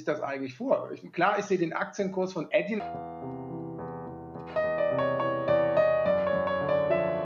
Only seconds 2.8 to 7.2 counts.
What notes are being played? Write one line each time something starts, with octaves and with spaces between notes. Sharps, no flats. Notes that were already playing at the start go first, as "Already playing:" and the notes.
Already playing: E2 F5
E2
C3
E3
E2
E2
E2
D#5
E2
D5
C3
C#5
E3 C#5
E2 D5
E2 D#5
F#2 D5
C#5
F#2
C#5
D3
D5
F3 E5